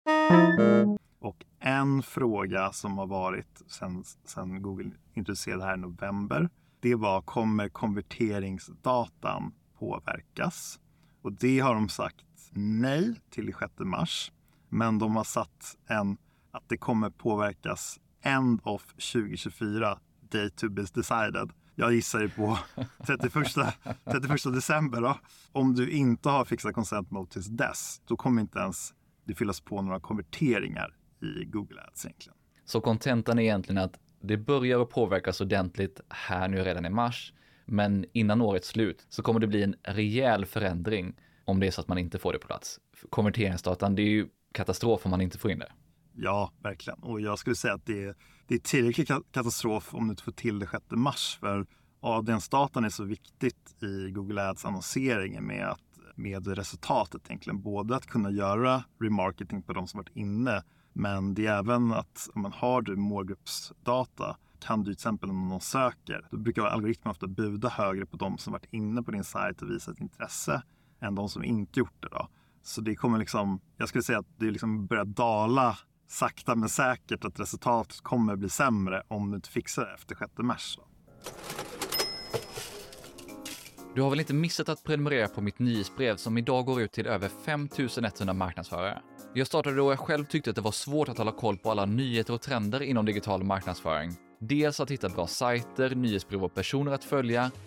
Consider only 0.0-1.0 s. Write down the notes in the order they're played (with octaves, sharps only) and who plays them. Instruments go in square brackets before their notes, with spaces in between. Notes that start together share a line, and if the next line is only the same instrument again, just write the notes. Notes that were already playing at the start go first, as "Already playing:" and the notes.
[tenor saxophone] D#4
[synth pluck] F3 E4 [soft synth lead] A6
[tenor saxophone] A#2 [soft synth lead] G#3